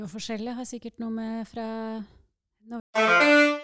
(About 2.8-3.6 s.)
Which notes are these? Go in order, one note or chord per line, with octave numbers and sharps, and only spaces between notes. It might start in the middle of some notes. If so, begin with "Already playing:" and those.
A3
F3
D4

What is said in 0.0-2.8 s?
jo forskjellige. Har sikkert noe med fra når